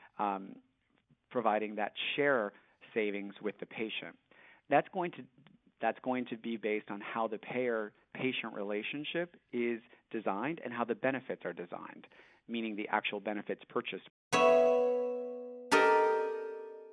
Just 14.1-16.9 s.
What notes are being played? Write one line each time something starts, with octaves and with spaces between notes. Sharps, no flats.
B3 C#5 E5
G4 A4 A#4 D5 D#5